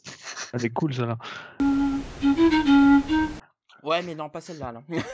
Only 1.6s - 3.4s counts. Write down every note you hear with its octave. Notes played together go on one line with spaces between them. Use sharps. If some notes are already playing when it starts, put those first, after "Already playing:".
Already playing: C#4
C#4
E4
D#4
C#4
D#4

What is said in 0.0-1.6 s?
Elle est cool, celle-là.